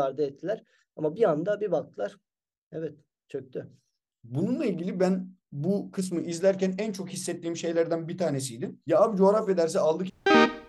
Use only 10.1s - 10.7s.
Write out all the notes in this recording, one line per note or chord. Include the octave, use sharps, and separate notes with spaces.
A#3 D#4 G4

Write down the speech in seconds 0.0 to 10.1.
ardı ettiler. Ama bir anda bir baktılar. Evet çöktü. Bununla ilgili ben bu kısmı izlerken en çok hissettiğim şeylerden bir tanesiydi. Ya abi coğrafya dersi aldık